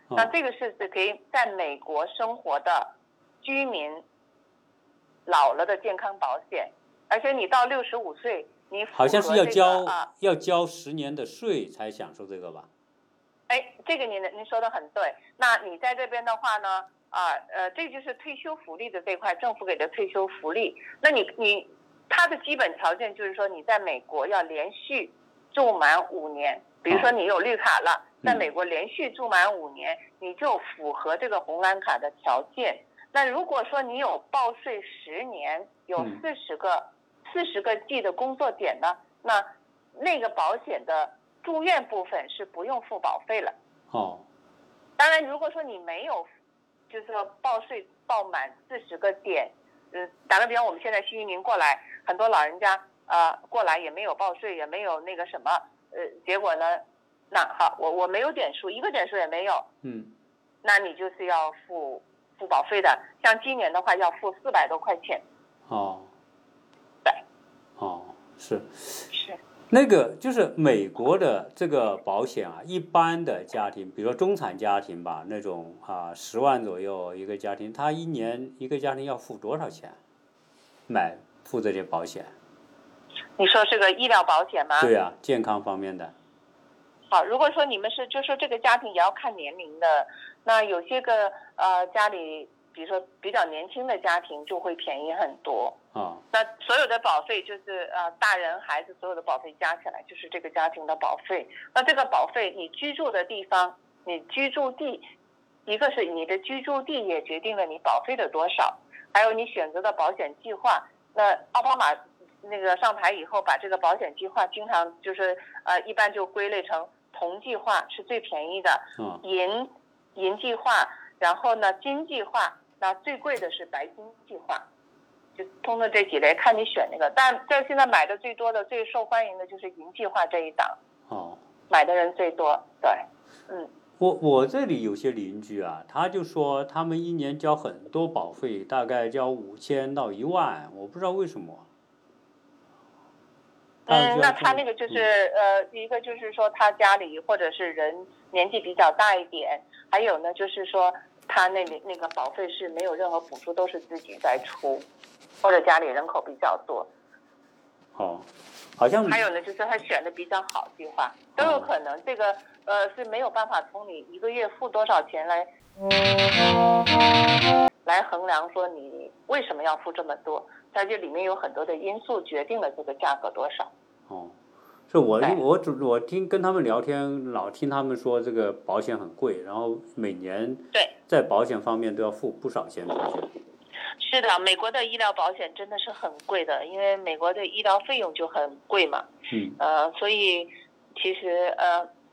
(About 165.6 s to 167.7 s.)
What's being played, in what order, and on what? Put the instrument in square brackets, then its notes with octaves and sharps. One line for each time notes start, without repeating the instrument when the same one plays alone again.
[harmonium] G3
[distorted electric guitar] F2
A#2
A#2
[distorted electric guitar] G2 [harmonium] F3 A#3
[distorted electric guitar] G2 [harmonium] A#3 D#4
[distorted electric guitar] G2
A#2
C3
[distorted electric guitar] A#2 [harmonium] C4 F4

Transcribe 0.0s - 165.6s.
哦那这个是指给在美国生活的居民老了的健康保险，而且你到六十五岁，你好像是要交啊，要交十年的税才享受这个吧？哎，这个您您说的很对。那你在这边的话呢，啊呃，这就是退休福利的这块，政府给的退休福利。那你你它的基本条件就是说，你在美国要连续住满五年，比如说你有绿卡了，在美国连续住满五年，你就符合这个红蓝卡的条件。那如果说你有报税十年，有嗯四十个 四十个 G 的工作点呢，那 那个保险的住院部分是不用付保费了。哦，当然，如果说你没有，就是说报税报满四十个点，嗯，打个比方，我们现在新移民过来，很多老人家呃过来也没有报税，也没有那个什么，呃，结果呢，那好，我我没有点数，一个点数也没有，嗯，那你就是要付付保费的。像今年的话，要付四百多块钱。哦，对，哦，是。是。那个就是美国的这个保险啊，一般的家庭，比如说中产家庭吧，那种啊十万左右一个家庭，他一年一个家庭要付多少钱买付这些保险？你说这个医疗保险吗？对啊，健康方面的，好，如果说你们是，就说这个家庭也要看年龄的，那有些个呃家里，比如说比较年轻的家庭就会便宜很多。啊那所有的保费就是呃大人孩子所有的保费加起来就是这个家庭的保费。那这个保费你居住的地方，你居住地，一个是你的居住地也决定了你保费的多少，还有你选择的保险计划。那奥巴马那个上台以后，把这个保险计划经常就是呃一般就归类成铜计划是最便宜的，啊银银计划，然后呢金计划，那最贵的是白金计划，就通过这几类看你选哪个。但在现在买的最多的、最受欢迎的就是银计划这一档，哦。买的人最多。对，嗯，我我这里有些邻居啊，他就说他们一年交很多保费，大概交五千到一万，我不知道为什么。嗯，那他那个就是呃，一个就是说他家里或者是人年纪比较大一点，还有呢就是说他那里那个保费是没有任何补助，都是自己在出，或者家里人口比较多。哦，好像还有呢，就是他选的比较好计划都有可能。这个呃是没有办法从你一个月付多少钱来